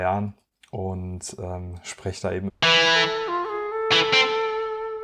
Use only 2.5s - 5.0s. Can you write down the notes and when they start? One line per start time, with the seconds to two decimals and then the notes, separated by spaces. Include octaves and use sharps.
2.63 E3 B4
2.96 A4
3.28 F4
3.45 A4
3.49 G#4
3.71 A4
3.92 E3
4.13 C4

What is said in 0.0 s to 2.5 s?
Jahren und ähm, spreche da eben